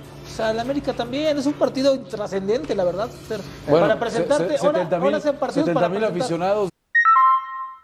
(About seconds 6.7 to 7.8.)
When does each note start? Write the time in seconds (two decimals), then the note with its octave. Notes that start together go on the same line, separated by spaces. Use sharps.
6.95 A#6
7.05 E6
7.16 C6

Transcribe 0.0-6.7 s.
O sea, el América también es un partido trascendente, la verdad. Bueno, para presentarte, se- se- ahora, 70 ahora mil hacen partidos 70 para mil aficionados